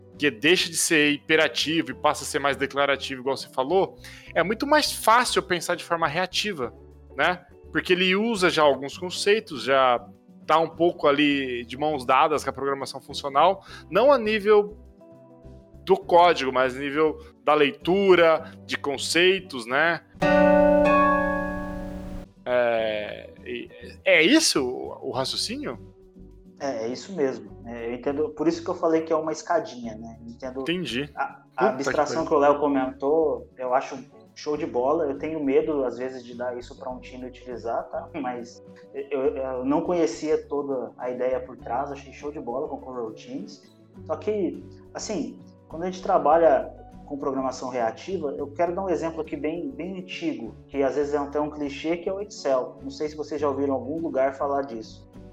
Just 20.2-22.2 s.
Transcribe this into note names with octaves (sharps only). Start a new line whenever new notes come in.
F#3 D4
C#5 G#5 A5